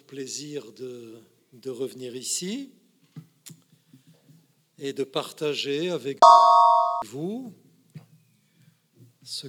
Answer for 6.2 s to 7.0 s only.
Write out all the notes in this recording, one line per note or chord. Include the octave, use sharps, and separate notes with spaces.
E5 F5 A#5 C6 C#6 D#6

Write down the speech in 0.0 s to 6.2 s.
plaisir de revenir ici et de partager avec